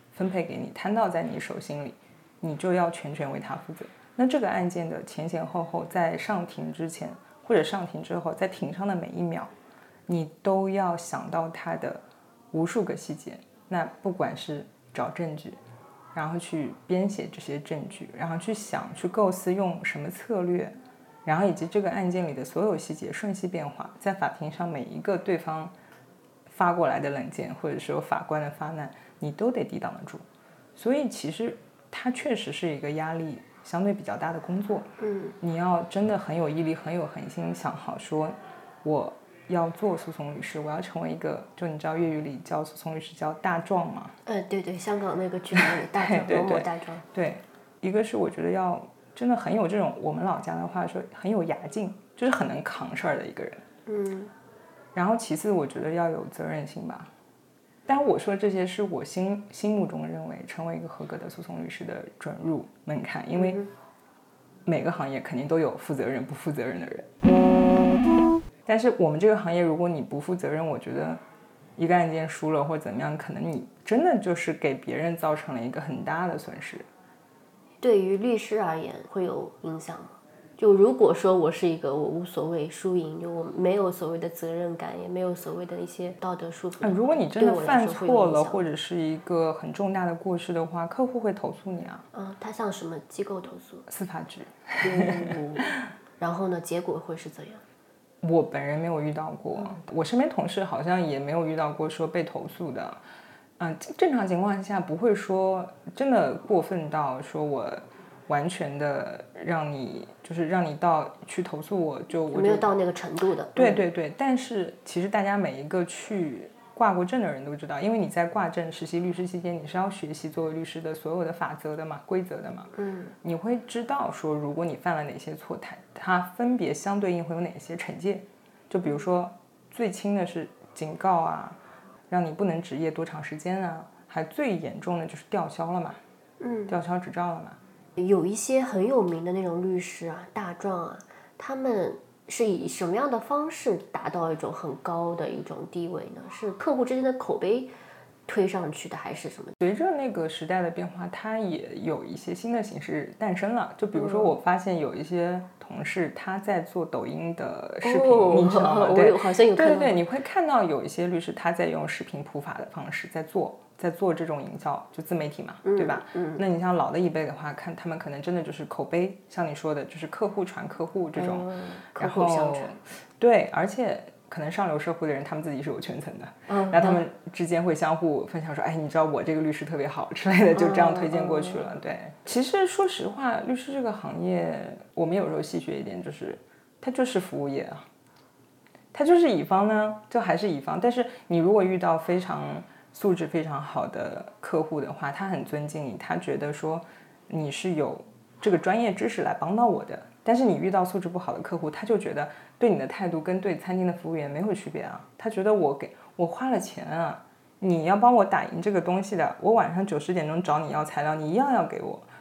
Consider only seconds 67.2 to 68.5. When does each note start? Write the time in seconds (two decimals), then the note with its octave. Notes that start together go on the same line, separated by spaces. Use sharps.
67.24 F#3 A3 B3 C4
68.04 E4